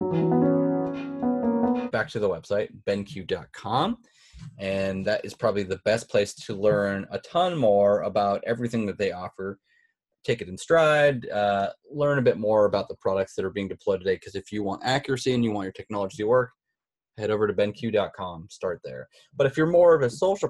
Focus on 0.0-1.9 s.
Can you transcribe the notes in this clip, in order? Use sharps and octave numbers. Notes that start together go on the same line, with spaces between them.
F#3
E3
F#3
B3
C#4
B3
A#3
B3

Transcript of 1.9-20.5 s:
back to the website, benq.com and that is probably the best place to learn a ton more about everything that they offer. Take it in stride uh, learn a bit more about the products that are being deployed today because if you want accuracy and you want your technology to work head over to benq.com start there. But if you're more of a social